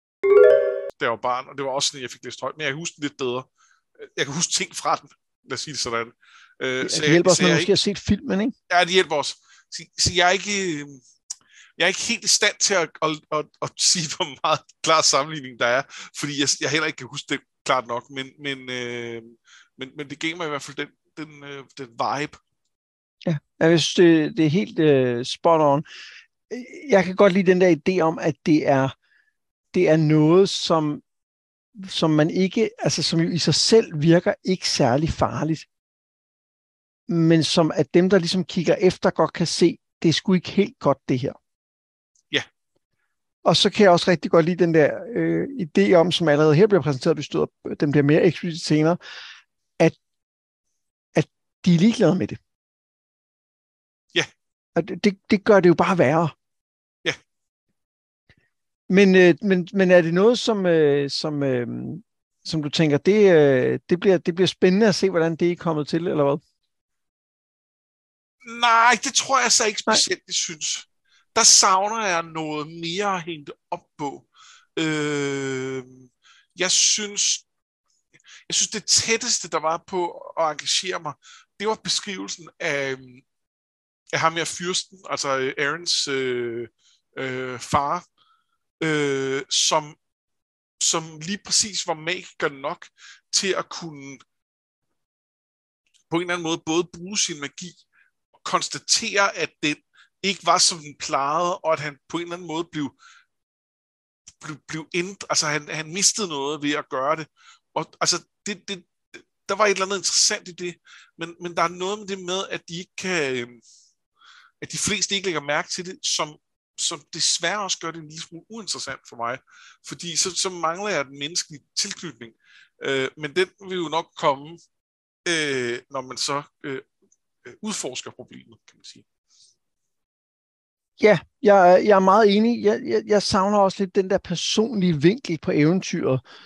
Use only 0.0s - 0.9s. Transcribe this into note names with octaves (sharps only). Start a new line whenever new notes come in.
G4
G#4
B4
D#5
C#5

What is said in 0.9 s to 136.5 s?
da jeg var barn, og det var også sådan, jeg fik læst højt, men jeg kan huske den lidt bedre. Jeg kan huske ting fra den, lad os sige det sådan. Øh, det, så det hjælper også, når man måske har set filmen, ikke? Ja, det hjælper også. Så, så jeg er ikke... Jeg er ikke helt i stand til at, at, at, at sige, hvor meget klar sammenligning der er, fordi jeg, jeg heller ikke kan huske det klart nok, men, men, øh, men, men det gav mig i hvert fald den, den, øh, den vibe. Ja, jeg synes, det, det er helt øh, spot on. Jeg kan godt lide den der idé om, at det er, det er noget, som, som man ikke, altså som jo i sig selv virker ikke særlig farligt men som at dem, der ligesom kigger efter, godt kan se, det er sgu ikke helt godt det her. Ja. Og så kan jeg også rigtig godt lide den der øh, idé om, som allerede her bliver præsenteret, støder, den bliver mere eksplicit senere, at de er ligeglade med det. Ja. Og det, det, det gør det jo bare værre. Ja. Men, øh, men, men er det noget, som, øh, som, øh, som du tænker, det, øh, det, bliver, det bliver spændende at se, hvordan det er kommet til, eller hvad? Nej, det tror jeg så ikke specielt, jeg synes. Der savner jeg noget mere at hænge op på. Øh, jeg synes, jeg synes, det tætteste, der var på at engagere mig, det var beskrivelsen af, øhm, af ham her fyrsten, altså øh, Aarons øh, øh, far, øh, som, som lige præcis var magiker nok til at kunne på en eller anden måde både bruge sin magi og konstatere, at det ikke var, som den plejede, og at han på en eller anden måde blev, blev, blev ind, altså han, han mistede noget ved at gøre det. Og altså, det, det, der var et eller andet interessant i det, men, men der er noget med det med, at de ikke kan, øhm, at de fleste ikke lægger mærke til det, som, som desværre også gør det en lille smule uinteressant for mig, fordi så, så mangler jeg den menneskelige tilknytning. Øh, men den vil jo nok komme, øh, når man så øh, øh udforsker problemet, kan man sige. Ja, jeg, jeg er meget enig. Jeg, jeg, jeg savner også lidt den der personlige vinkel på eventyret,